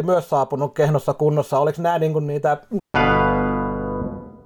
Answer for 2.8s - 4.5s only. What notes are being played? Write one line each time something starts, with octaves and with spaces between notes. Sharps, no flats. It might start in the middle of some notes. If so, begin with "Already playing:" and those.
G1 B2 B3 B4 F5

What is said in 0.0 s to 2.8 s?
myös saapunut kehnossa kunnossa. Oliko nämä niin niitä